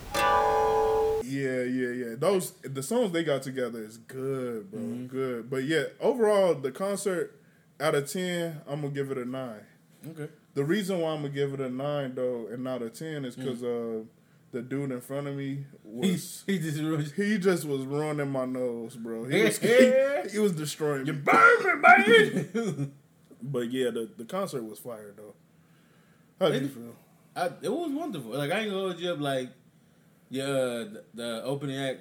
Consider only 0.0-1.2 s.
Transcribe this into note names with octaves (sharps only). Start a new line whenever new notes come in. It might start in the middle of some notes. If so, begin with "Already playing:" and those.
A2 D4 B4 D5 G#5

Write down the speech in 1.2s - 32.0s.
Yeah, yeah, yeah. Those the songs they got together is good, bro. Mm-hmm. Good. But yeah, overall the concert out of ten, I'm gonna give it a nine. Okay. The reason why I'm gonna give it a nine though and not a ten is because Mm. uh the dude in front of me He, was he just ruined. he just was ruining my nose, bro. He was Yeah. he, was destroying me. Burn me, baby. But yeah, the, the concert was fire though. How did you feel? I, it was wonderful. Like I ain't gonna hold you up. Like, yeah, the, the opening act.